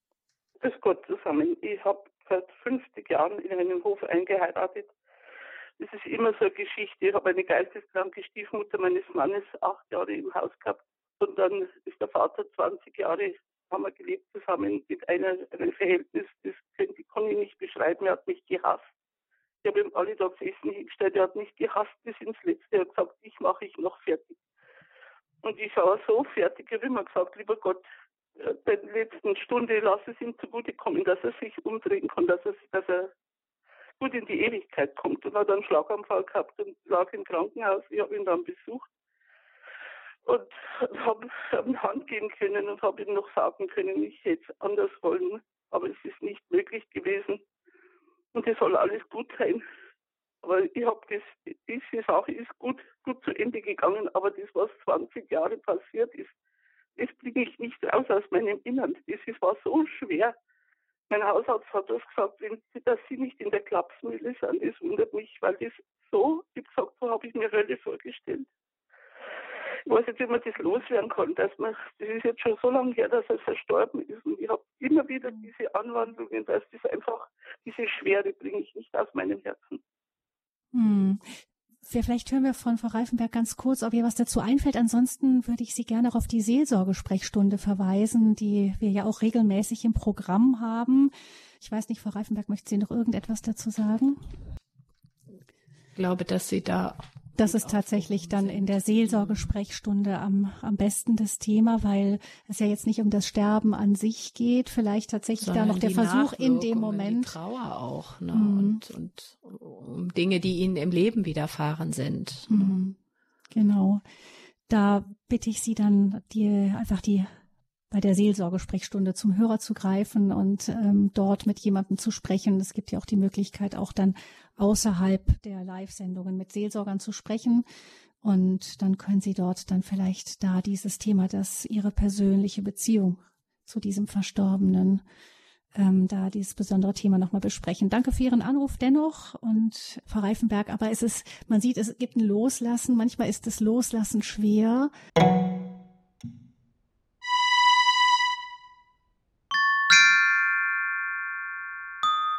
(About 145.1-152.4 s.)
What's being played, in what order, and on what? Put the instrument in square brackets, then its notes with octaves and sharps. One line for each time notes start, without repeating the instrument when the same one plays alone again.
[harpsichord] E3 F#3
[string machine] B5
[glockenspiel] C#6 A6
F6 G6 A6 C7 D7 D#7
D#6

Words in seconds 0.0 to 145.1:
Grüß Gott zusammen. Ich habe seit 50 Jahren in einem Hof eingeheiratet. Das ist immer so eine Geschichte. Ich habe eine geisteskranke Stiefmutter meines Mannes acht Jahre im Haus gehabt. Und dann ist der Vater 20 Jahre, haben wir gelebt zusammen mit einer, einem Verhältnis, das kann, ich nicht beschreiben. Er hat mich gehasst. Ich habe ihm alle da gesessen hingestellt, er hat mich gehasst bis ins Letzte. Er hat gesagt, ich mache ich noch fertig. Und ich war so fertig, ich habe immer gesagt, lieber Gott, äh, bei der letzten Stunde lass es ihm zugutekommen, dass er sich umdrehen kann, dass er, dass er gut in die Ewigkeit kommt. Und hat einen Schlaganfall gehabt und lag im Krankenhaus. Ich habe ihn dann besucht und habe hab in Hand gehen können und habe ihm noch sagen können, ich hätte es anders wollen, aber es ist nicht möglich gewesen. Und es soll alles gut sein. Aber ich habe das, diese Sache ist gut, gut zu Ende gegangen, aber das, was 20 Jahre passiert ist, das bringe ich nicht raus aus meinem Innern. Das ist, war so schwer. Mein Hausarzt hat das gesagt, wenn dass Sie nicht in der Klapsmühle sind, das wundert mich, weil das so, wie gesagt, so habe ich mir Hölle vorgestellt. Ich weiß jetzt, wie man das loswerden kann, dass man, das ist jetzt schon so lange her, dass er verstorben ist. Und ich habe immer wieder diese Anwandlungen, dass das einfach, diese Schwere bringe ich nicht aus meinem Herzen. Hm. Vielleicht hören wir von Frau Reifenberg ganz kurz, ob ihr was dazu einfällt. Ansonsten würde ich Sie gerne auch auf die Seelsorgesprechstunde verweisen, die wir ja auch regelmäßig im Programm haben. Ich weiß nicht, Frau Reifenberg, möchte Sie noch irgendetwas dazu sagen? Ich glaube, dass Sie da das ist tatsächlich dann in der Seelsorgesprechstunde am, am besten das Thema, weil es ja jetzt nicht um das Sterben an sich geht, vielleicht tatsächlich Sondern da noch der Versuch in dem Moment. Die Trauer auch, ne? Mhm. Und, und um Dinge, die ihnen im Leben widerfahren sind. Mhm. Genau. Da bitte ich Sie dann, die einfach die bei der Seelsorgesprechstunde zum Hörer zu greifen und ähm, dort mit jemandem zu sprechen. Es gibt ja auch die Möglichkeit, auch dann außerhalb der Live-Sendungen mit Seelsorgern zu sprechen. Und dann können Sie dort dann vielleicht da dieses Thema, dass Ihre persönliche Beziehung zu diesem Verstorbenen, ähm, da dieses besondere Thema nochmal besprechen. Danke für Ihren Anruf dennoch und Frau Reifenberg. Aber es ist, man sieht, es gibt ein Loslassen. Manchmal ist das Loslassen schwer,